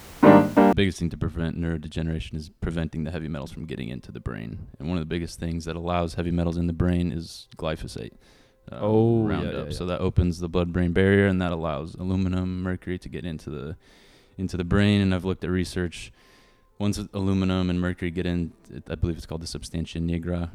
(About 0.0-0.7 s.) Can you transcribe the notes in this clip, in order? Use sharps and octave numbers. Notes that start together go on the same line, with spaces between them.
G#2 D#3 G3 A#3 D4
G3 A#3 D4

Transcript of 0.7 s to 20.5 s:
biggest thing to prevent neurodegeneration is preventing the heavy metals from getting into the brain. And one of the biggest things that allows heavy metals in the brain is glyphosate. Uh, Oh, yeah, Roundup. yeah, So that opens the blood-brain barrier, and that allows aluminum, mercury to get into the into the brain. And I've looked at research. Once aluminum and mercury get in, I believe it's called the substantia nigra.